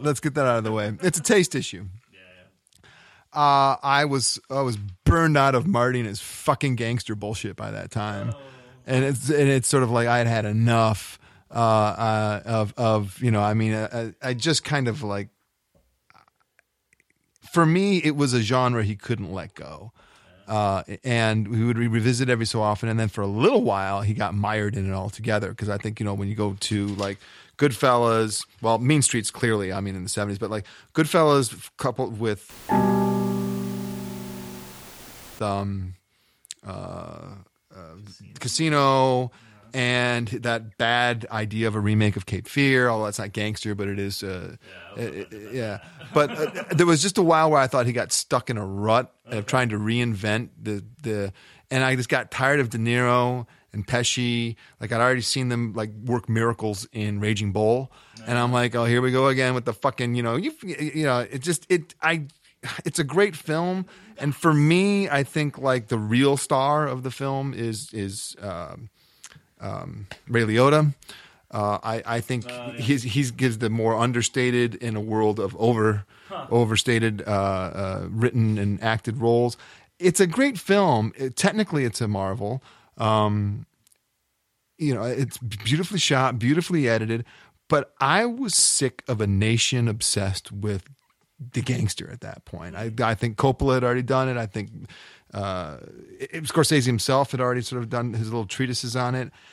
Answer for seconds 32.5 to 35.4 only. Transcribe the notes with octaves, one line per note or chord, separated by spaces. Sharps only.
B2 G3 G#5 A5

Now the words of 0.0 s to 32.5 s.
Let's get that out of the way. It's a taste issue. Uh, I was I was burned out of Marty and his fucking gangster bullshit by that time, and it's and it's sort of like I had had enough uh, uh, of of you know I mean I, I just kind of like for me it was a genre he couldn't let go. Uh, and we would re- revisit every so often, and then for a little while he got mired in it altogether. Because I think you know when you go to like Goodfellas, well, Mean Streets clearly, I mean in the seventies, but like Goodfellas coupled with